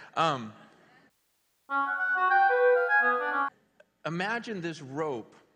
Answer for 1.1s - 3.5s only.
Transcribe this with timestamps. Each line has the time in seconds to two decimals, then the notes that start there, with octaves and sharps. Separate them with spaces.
1.70 C#4
1.87 F#5
1.99 F#5
2.17 F#4
2.30 G5
2.50 B4
2.76 F5
2.89 G#5
3.02 B3
3.20 D4
3.32 C#4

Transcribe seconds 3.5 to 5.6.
imagine this rope,